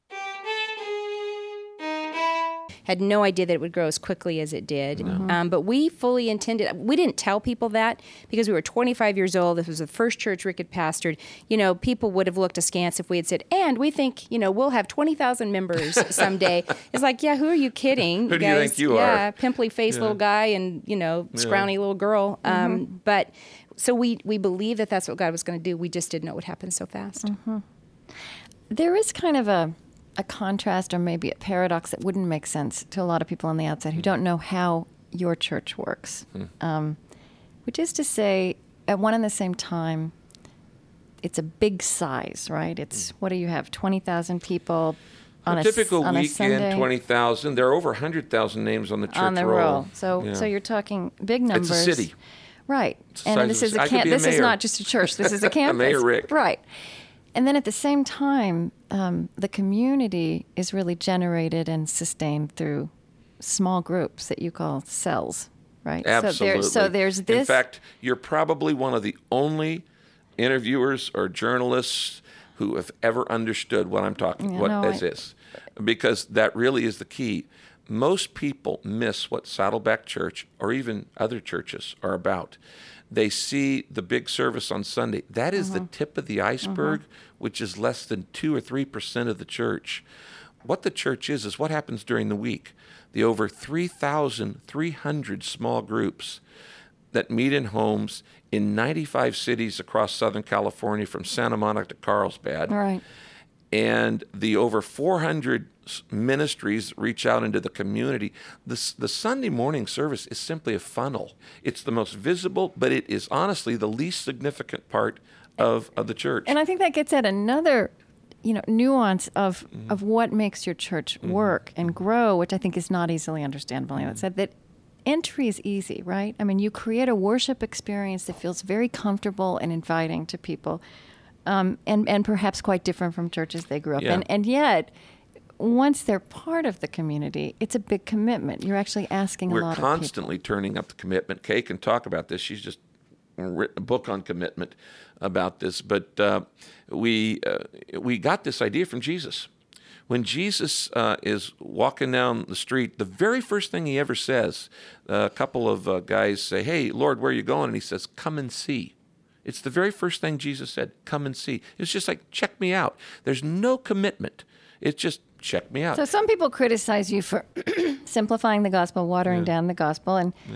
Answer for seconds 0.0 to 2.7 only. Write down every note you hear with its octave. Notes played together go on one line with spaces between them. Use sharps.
G4
A4
G#4
D#4
E4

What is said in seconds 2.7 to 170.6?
Had no idea that it would grow as quickly as it did. Um, but we fully intended, we didn't tell people that because we were 25 years old. This was the first church Rick had pastored. You know, people would have looked askance if we had said, and we think, you know, we'll have 20,000 members someday. it's like, yeah, who are you kidding? Who do you think you are? yeah, pimply faced little guy and, you know, scrawny little girl. Um, but so we, we believe that that's what God was going to do. We just didn't know it would happen so fast. There is kind of a, a contrast or maybe a paradox that wouldn't make sense to a lot of people on the outside who hmm. don't know how your church works. Hmm. Um, which is to say, at one and the same time, it's a big size, right? It's hmm. what do you have? Twenty thousand people on a typical on weekend, Sunday 20,000. There are over 100,000 names on the church on the roll. roll. So, Yeah. so you're talking big numbers. It's a city. right? It's And this is a, could camp. a This is not just a church. This is a campus. Mayor Rick. Right. And then at the same time, um, the community is really generated and sustained through small groups that you call cells, right? Absolutely. So, there, so there's this. In fact, you're probably one of the only interviewers or journalists who have ever understood what I'm talking Yeah, what no, this I- is, because that really is the key. Most people miss what Saddleback Church or even other churches are about. They see the big service on Sunday. That is Uh-huh. the tip of the iceberg, which is less than two or three percent of the church. What the church is is what happens during the week. The over 3,300 small groups that meet in homes in 95 cities across Southern California, from Santa Monica to Carlsbad, right. and the over 400 s- ministries reach out into the community. The, the Sunday morning service is simply a funnel. It's the most visible, but it is honestly the least significant part of, of the church. And I think that gets at another, you know, nuance of Mm-hmm. of what makes your church work and grow, which I think is not easily understandable. It said that entry is easy, right? I mean, you create a worship experience that feels very comfortable and inviting to people, um, and and perhaps quite different from churches they grew up Yeah. in, and yet. Once they're part of the community, it's a big commitment. You're actually asking a lot. of We're constantly turning up the commitment. Kay can talk about this. She's just written a book on commitment about this. But uh, we uh, we got this idea from Jesus. When Jesus uh, is walking down the street, the very first thing he ever says, a couple of uh, guys say, "Hey, Lord, where are you going?" And he says, "Come and see." It's the very first thing Jesus said, "Come and see." It's just like, "Check me out." There's no commitment. It's just check me out. So some people criticize you for simplifying the gospel, watering down the gospel, and